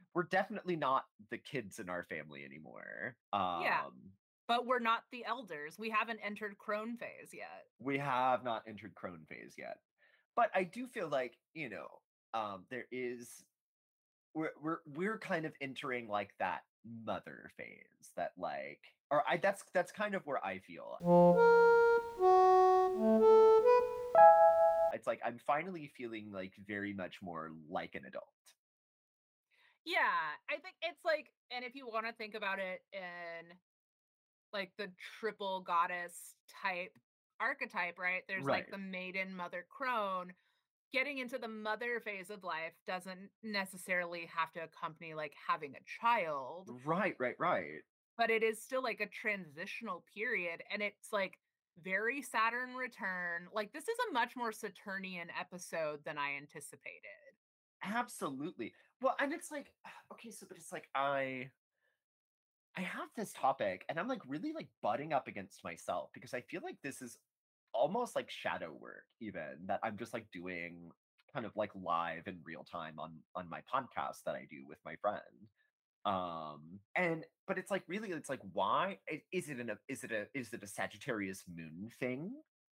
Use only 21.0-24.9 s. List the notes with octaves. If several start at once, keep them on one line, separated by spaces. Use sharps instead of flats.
F3
A#4
F#4
A3
A4
B4
E5 G#5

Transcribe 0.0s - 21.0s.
we're definitely not the kids in our family anymore. Yeah. Um But we're not the elders. We haven't entered crone phase yet. we have not entered crone phase yet. But I do feel like, you know, um there is we're we're we're kind of entering like that mother phase that like or I that's that's kind of where I feel.